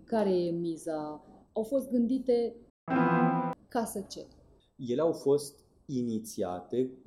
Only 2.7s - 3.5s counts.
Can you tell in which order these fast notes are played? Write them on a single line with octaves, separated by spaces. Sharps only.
E3 C4 F3 B3